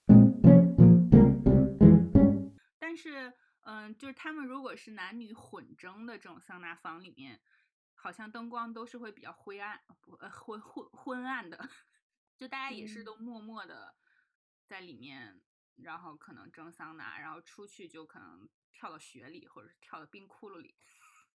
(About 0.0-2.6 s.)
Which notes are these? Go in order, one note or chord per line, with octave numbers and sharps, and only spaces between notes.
A#2 G#3 C4
C3 F3 A#3 C#4
A#2 F3 A#3
C#2 C3 G3 A#3
C#2 C3 G3
F2 E3 G#3
G#2 G3 C#4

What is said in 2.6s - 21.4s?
但是嗯，就是他们如果是男女混蒸的这种桑拿房里面，好像灯光都是会比较灰暗，不呃昏昏昏暗的，就大家也是嗯。都默默的在里面，然后可能蒸桑拿，然后出去就可能跳到雪里，或者是跳到冰窟窿里，